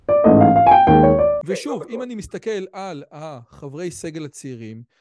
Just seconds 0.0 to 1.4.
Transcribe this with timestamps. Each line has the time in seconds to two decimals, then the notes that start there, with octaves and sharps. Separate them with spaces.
0.09 D5
0.24 A1 G#2 E3 A3 D#5
0.40 F5
0.56 F5
0.66 G#5
0.71 G5
0.87 D#2 D#3 G#3 G5
1.03 C#5
1.19 D5